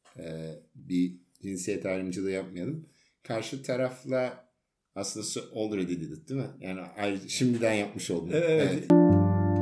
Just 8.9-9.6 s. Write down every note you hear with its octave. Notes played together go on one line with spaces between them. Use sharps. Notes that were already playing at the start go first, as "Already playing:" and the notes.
Already playing: F3 D4 F4
G2